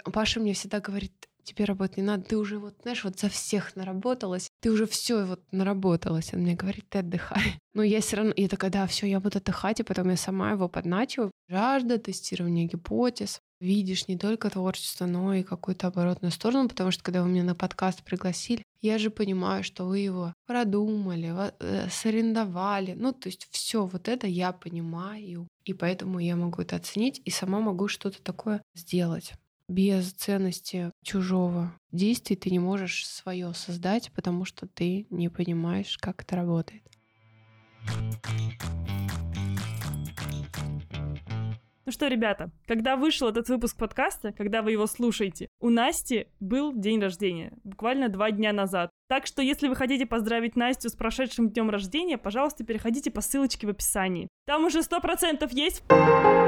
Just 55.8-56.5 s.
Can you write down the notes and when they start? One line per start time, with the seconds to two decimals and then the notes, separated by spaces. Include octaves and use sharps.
55.90 F2 D#3 C5
56.07 A#4
56.24 G#4